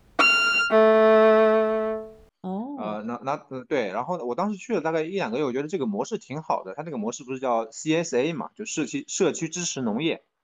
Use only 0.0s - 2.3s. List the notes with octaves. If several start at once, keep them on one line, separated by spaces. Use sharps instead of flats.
F6
A3